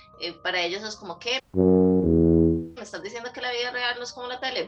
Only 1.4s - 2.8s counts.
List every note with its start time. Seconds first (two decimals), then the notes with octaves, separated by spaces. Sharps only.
1.56 F#2
2.03 E2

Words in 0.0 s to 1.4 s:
eh, para ellos es como, ¿qué?